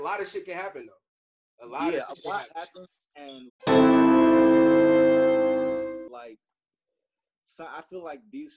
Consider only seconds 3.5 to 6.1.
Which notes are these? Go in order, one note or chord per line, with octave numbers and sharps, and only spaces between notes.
G#1 C4 E4 A4 C5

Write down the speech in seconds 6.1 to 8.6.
like, so I feel like these